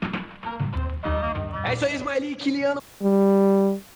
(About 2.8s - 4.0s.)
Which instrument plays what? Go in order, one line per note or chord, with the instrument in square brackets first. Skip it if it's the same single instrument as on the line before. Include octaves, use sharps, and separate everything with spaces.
[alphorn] G3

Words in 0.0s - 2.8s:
É isso aí, Smiley e Kiliano.